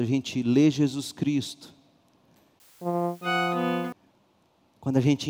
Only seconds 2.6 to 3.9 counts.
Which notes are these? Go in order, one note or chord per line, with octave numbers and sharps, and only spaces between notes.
F3
F3 F#5 D#6
B3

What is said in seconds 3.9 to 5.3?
quando a gente